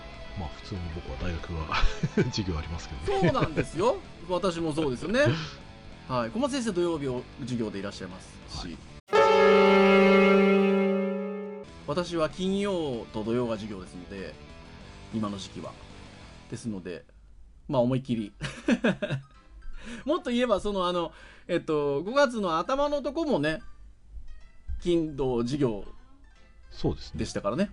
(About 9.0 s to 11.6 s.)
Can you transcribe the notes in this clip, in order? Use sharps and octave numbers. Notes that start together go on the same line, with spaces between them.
G3 G#4 A4 C#5